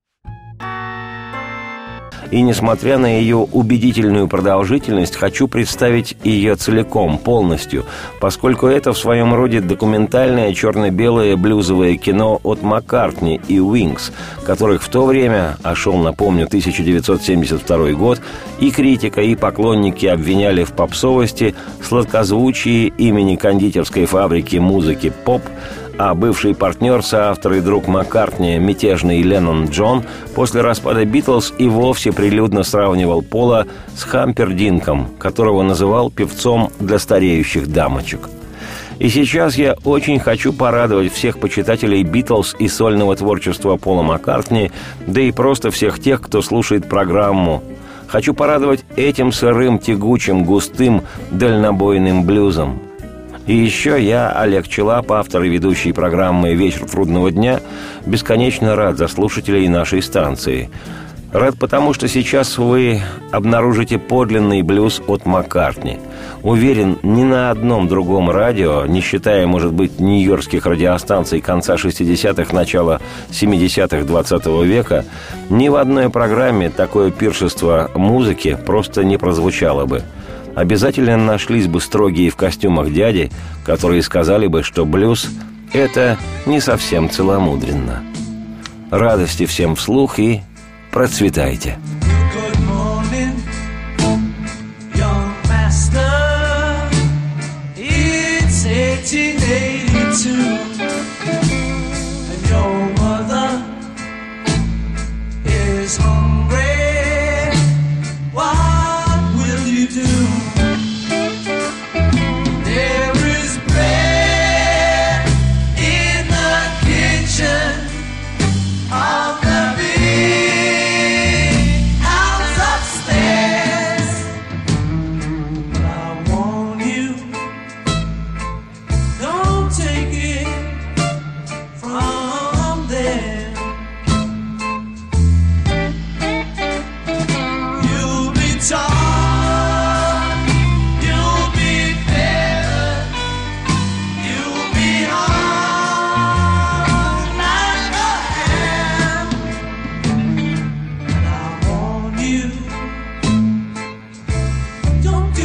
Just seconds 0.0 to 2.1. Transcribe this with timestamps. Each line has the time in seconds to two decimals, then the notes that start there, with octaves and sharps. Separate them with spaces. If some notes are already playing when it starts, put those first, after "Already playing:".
0.25 A#1 A2 G#5
0.60 A#3 F#4 G#4 A5 E6 A#6
1.33 C4 D5 C7
1.87 A#1 C#6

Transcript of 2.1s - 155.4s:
И несмотря на ее убедительную продолжительность, хочу представить ее целиком, полностью, поскольку это в своем роде документальное черно-белое блюзовое кино от Маккартни и Уинкс, которых в то время, а шел, напомню, 1972 год, и критика, и поклонники обвиняли в попсовости, сладкозвучии имени кондитерской фабрики музыки «Поп», а бывший партнер, соавтор и друг Маккартни, мятежный Леннон Джон, после распада «Битлз» и вовсе прилюдно сравнивал Пола с Хампердинком, которого называл певцом для стареющих дамочек. И сейчас я очень хочу порадовать всех почитателей «Битлз» и сольного творчества Пола Маккартни, да и просто всех тех, кто слушает программу. Хочу порадовать этим сырым, тягучим, густым, дальнобойным блюзом– и еще я, Олег Челап, автор и ведущий программы «Вечер трудного дня», бесконечно рад за слушателей нашей станции. Рад потому, что сейчас вы обнаружите подлинный блюз от Маккартни. Уверен, ни на одном другом радио, не считая, может быть, нью-йоркских радиостанций конца 60-х, начала 70-х 20 века, ни в одной программе такое пиршество музыки просто не прозвучало бы– обязательно нашлись бы строгие в костюмах дяди, которые сказали бы, что блюз– это не совсем целомудренно. Радости всем вслух и процветайте! It's